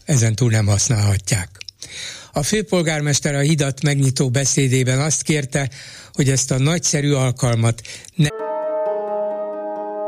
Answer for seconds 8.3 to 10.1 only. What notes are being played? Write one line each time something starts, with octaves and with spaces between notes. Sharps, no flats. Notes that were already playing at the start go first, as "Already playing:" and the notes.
Already playing: A3 A4
D#4
D#4
G#3
G#3
D#4
D#4
G#3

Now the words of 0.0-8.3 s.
ezentúl nem használhatják. A főpolgármester a hidat megnyitó beszédében azt kérte, hogy ezt a nagyszerű alkalmat ne